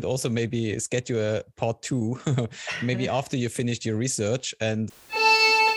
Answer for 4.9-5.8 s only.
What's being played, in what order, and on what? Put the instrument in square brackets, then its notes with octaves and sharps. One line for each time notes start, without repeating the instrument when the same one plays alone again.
[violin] A4 A5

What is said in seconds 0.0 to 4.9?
also maybe schedule a part two, maybe after you finished your research and